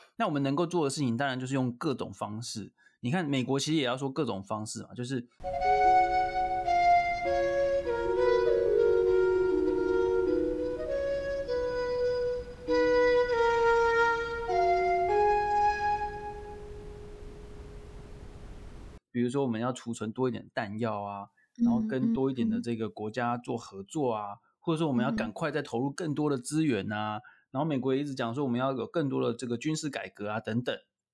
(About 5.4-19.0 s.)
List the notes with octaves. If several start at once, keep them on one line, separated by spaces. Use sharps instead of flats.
C#5 F#5
F5
G#4 F#5
F4
F5
F4 C#5
F4 B4
A#4
F#4
B4
A#4
A#4 D#5
C#5
G#4
A#4
F#4
F#4 A#4
F4
D#4
F4 B4
A#4
F#4
F4
D#4 B4
B4
D#5
C#5
B4
D#4 B4
B4
A#4
F#4 F5 F#5
G#4 G#5